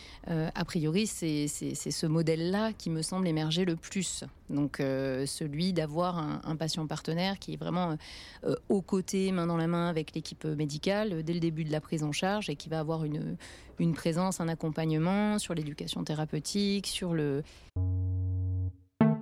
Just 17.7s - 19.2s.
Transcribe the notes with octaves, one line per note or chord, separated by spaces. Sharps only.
F#2
D#3 A3